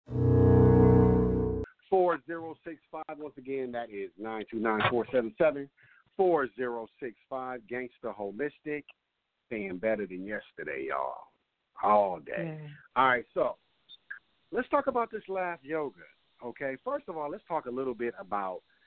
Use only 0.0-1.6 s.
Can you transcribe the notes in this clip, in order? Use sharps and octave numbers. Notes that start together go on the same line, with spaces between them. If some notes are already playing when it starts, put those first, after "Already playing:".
B1 F#2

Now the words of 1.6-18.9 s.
four zero six five. Once again, that is nine two nine four seven seven four zero six five. Gangsta Holistic, staying better than yesterday, y'all, all day. Yeah. All right, so let's talk about this laugh yoga. Okay, first of all, let's talk a little bit about